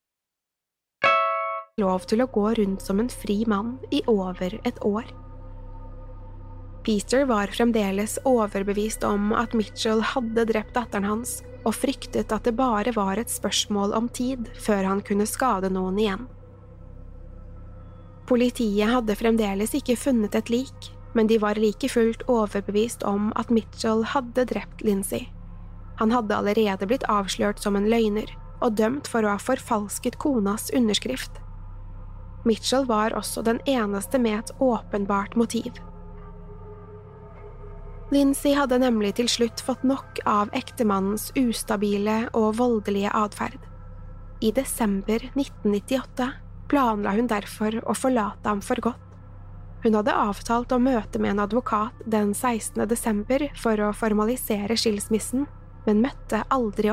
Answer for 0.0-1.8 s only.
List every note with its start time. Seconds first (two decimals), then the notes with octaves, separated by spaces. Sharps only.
1.04 C#5 E5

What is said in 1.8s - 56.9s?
lov til å gå rundt som en fri mann i over et år. Peter var fremdeles overbevist om at Mitchell hadde drept datteren hans, og fryktet at det bare var et spørsmål om tid før han kunne skade noen igjen. Politiet hadde fremdeles ikke funnet et lik, men de var like fullt overbevist om at Mitchell hadde drept Lindsay. Han hadde allerede blitt avslørt som en løgner og dømt for å ha forfalsket konas underskrift. Mitchell var også den eneste med et åpenbart motiv. Lindsay hadde nemlig til slutt fått nok av ektemannens ustabile og voldelige atferd. I desember 1998 planla hun derfor å forlate ham for godt. Hun hadde avtalt å møte med en advokat den 16. desember for å formalisere skilsmissen, men møtte aldri